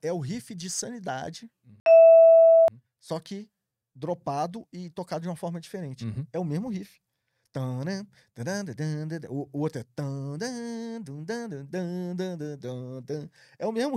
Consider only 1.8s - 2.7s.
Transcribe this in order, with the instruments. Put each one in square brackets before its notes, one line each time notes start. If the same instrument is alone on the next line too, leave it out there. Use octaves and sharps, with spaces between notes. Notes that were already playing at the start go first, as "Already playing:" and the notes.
[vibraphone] E5